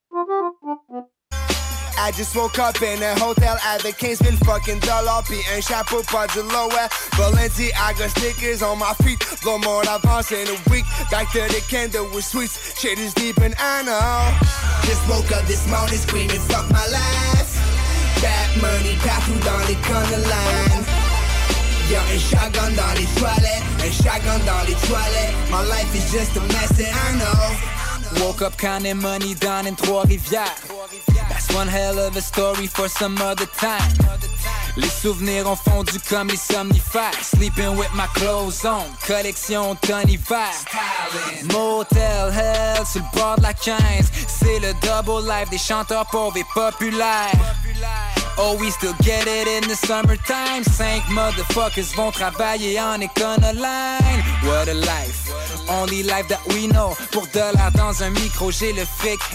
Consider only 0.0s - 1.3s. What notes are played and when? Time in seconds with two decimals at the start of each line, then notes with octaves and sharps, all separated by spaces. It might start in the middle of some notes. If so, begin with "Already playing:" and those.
0.14 F4
0.28 G4
0.39 F4
0.65 D4
0.91 B3